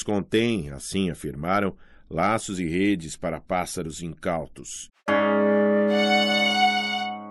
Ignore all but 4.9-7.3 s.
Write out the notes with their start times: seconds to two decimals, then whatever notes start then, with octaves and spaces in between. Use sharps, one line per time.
5.08 G#2 C#4 D5
5.93 F#5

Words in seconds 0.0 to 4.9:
contêm, assim afirmaram, laços e redes para pássaros incautos